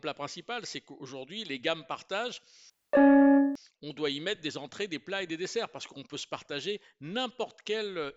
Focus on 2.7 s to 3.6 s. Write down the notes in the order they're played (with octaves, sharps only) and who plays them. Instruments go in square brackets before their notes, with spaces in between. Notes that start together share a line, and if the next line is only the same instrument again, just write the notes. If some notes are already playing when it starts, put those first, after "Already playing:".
[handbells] C#4 C#5 D5